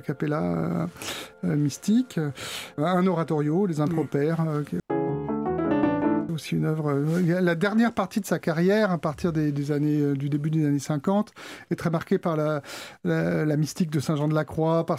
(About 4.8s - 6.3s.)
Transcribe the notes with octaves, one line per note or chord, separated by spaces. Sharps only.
C#3 E3 G#4
D2
D3 A3
E2 F#4
E4
C#3 G#3
D4
A1 D4
G#2 E3 A3 D4